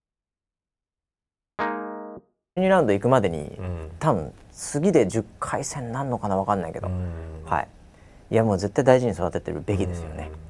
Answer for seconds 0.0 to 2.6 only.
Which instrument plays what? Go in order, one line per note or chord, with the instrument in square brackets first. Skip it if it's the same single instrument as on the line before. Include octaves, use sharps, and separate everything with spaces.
[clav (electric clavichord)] G#3 A#3 D#4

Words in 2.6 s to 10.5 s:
12ラウンド行くまでに、多分次で10回戦なんのかな分かんないけど、はい。いやもう絶対大事に育ててるべきですよね。